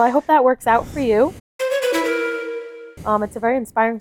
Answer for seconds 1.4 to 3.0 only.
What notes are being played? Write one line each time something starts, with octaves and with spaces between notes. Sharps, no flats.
C5
C#5
B4
E4
A#4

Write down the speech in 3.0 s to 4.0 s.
Um, it's a very inspiring